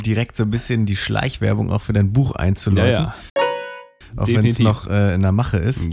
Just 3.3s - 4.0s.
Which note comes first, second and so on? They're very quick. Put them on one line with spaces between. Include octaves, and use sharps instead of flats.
C#5 A#5 B4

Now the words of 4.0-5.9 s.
ja, auch wenn definitiv. noch äh, in der Mache ist.